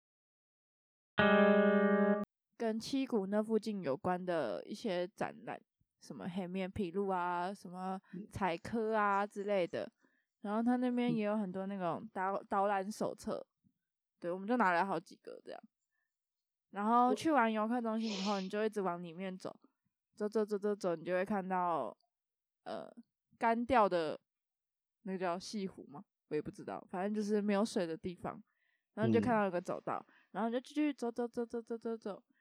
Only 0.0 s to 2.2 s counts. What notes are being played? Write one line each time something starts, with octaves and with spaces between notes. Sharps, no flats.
G3 G#3